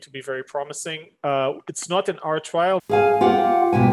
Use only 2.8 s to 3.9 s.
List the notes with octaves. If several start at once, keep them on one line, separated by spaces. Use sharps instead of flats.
G#4 F5 G#5
F4 G4 F5 F#5
D2 B2 G4 G#5